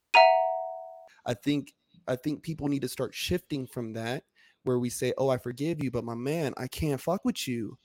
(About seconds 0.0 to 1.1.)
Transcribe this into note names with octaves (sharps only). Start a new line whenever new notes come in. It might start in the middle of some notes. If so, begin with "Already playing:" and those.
E5 F#5 A#5 D#7